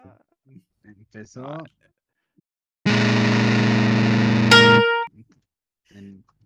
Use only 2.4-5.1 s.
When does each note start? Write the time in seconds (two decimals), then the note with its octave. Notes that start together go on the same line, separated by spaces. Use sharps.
2.87 A#2 G#3
4.51 A#4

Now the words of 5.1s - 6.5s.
en